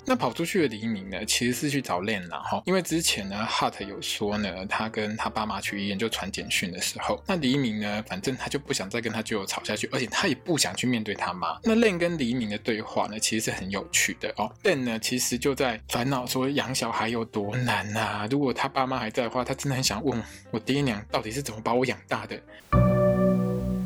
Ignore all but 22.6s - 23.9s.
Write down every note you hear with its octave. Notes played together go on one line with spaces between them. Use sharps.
B1 B2 F#3 D5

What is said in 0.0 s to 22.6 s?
那跑出去的黎明呢，其实是去找恋狼哈。因为之前呢，Hart 有说呢，他跟他爸妈去医院就传简讯的时候，那黎明呢，反正他就不想再跟他舅舅吵下去，而且他也不想去面对他妈。那 Len 跟黎明的对话呢，其实是很。有趣的哦，但呢，其实就在烦恼说养小孩有多难啊。如果他爸妈还在的话，他真的很想问我爹娘到底是怎么把我养大的，